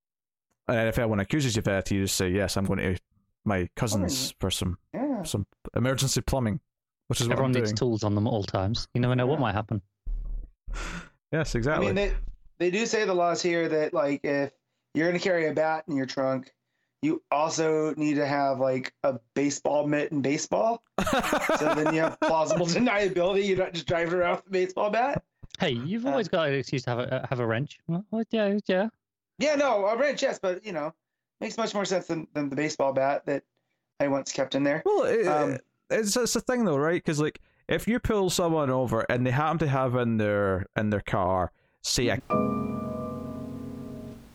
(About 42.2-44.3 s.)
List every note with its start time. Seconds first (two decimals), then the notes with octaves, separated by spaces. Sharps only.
42.30 F#1 C3 G#3 B4 D#5 D6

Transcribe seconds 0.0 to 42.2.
And if anyone accuses you of that, you just say, "Yes, I'm going to my cousins for some Yeah. some emergency plumbing," which is what Everyone I'm needs doing. tools on them at all times. You never know what might happen. Yes, I exactly. mean, they they do say the laws here that like if you're going to carry a bat in your trunk, you also need to have like a baseball mitt and baseball. So then you have plausible deniability. You're not just driving around with a baseball bat. Hey, you've Uh, always got an excuse to have a have a wrench. Well, well, yeah, yeah. Yeah, no, a wrench, yes, but you know, makes much more sense than, than the baseball bat that I once kept in there. Well, it, Um, it's it's a thing though, right? Because like, if you pull someone over and they happen to have in their in their car, say Mhm.